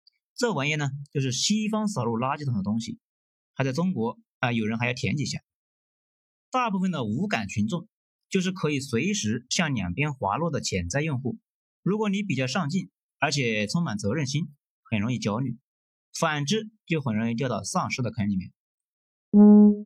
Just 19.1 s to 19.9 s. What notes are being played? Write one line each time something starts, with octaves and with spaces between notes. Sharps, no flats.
G#3